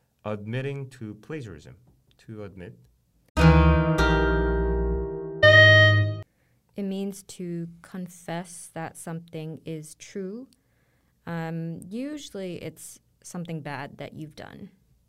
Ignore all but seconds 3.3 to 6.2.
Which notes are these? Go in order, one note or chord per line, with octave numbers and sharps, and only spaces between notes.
D2 D#3 E3 D#4
A#1 G4 A#4
G#2 D#5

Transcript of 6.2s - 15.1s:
It means to confess that something is true. Um, usually it's something bad that you've done.